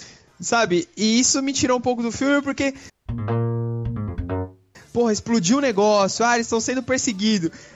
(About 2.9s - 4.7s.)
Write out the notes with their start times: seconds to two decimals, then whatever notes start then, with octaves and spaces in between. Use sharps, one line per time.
3.09 A#2
3.18 G#2
3.28 A#2
3.85 A#2
3.96 G#2
4.07 F2
4.18 F2
4.29 F#2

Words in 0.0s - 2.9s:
Sabe? E isso me tirou um pouco do filme porque,